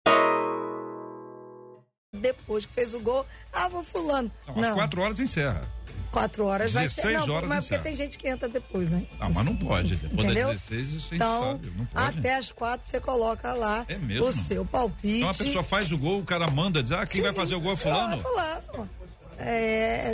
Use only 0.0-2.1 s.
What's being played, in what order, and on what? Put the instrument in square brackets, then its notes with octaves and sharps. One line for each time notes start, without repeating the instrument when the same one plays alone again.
[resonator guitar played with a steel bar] B2 G#3 E4 A#4 C#5 D#5